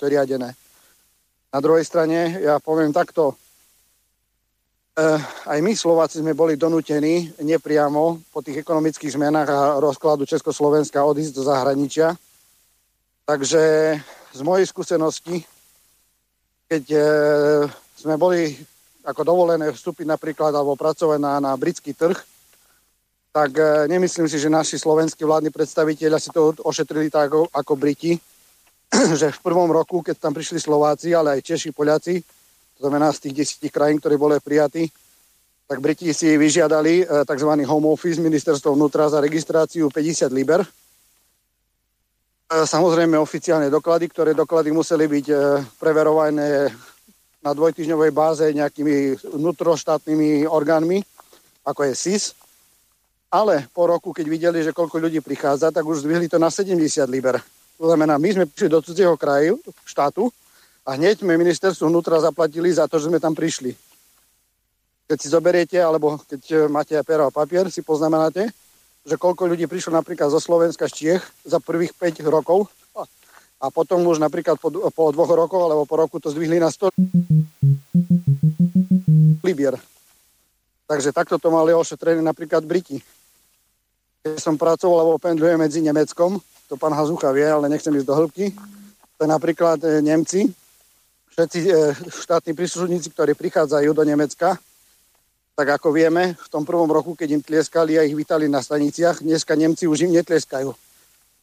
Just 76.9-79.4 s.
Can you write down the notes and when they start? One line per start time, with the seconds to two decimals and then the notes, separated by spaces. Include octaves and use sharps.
76.98 F#3
77.14 F3
77.30 D#3
77.63 C#3
77.95 F3
78.10 F3
78.27 C#3
78.43 D#3
78.60 F3
78.75 F#3
78.91 F#3
79.08 D#3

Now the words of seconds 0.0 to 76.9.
to riadené. Na druhej strane, ja poviem takto, Eh, aj my Slováci sme boli donútení nepriamo po tých ekonomických zmenách a rozkladu Československa odísť do zahraničia. Takže z mojej skúsenosti, keď e, sme boli ako dovolené vstúpiť napríklad alebo pracovať na, na britský trh, tak e, nemyslím si, že naši slovenskí vládni predstaviteľia si to ošetrili tak ako, ako Briti, že v prvom roku, keď tam prišli Slováci, ale aj Češi, Poliaci, to znamená z tých desiatich krajín, ktoré boli prijatí, tak Briti si vyžiadali e, tzv. home office ministerstvo vnútra za registráciu 50 liber. E, samozrejme oficiálne doklady, ktoré doklady museli byť e, preverované na dvojtyžňovej báze nejakými vnútroštátnymi orgánmi, ako je SIS. Ale po roku, keď videli, že koľko ľudí prichádza, tak už zdvihli to na 70 liber. To znamená, my sme prišli do cudzieho kraju, štátu, a hneď sme ministerstvu vnútra zaplatili za to, že sme tam prišli. Keď si zoberiete, alebo keď máte pero a papier, si poznamenáte, že koľko ľudí prišlo napríklad zo Slovenska z Čiech za prvých 5 rokov a potom už napríklad po, po dvoch rokoch alebo po roku to zdvihli na 100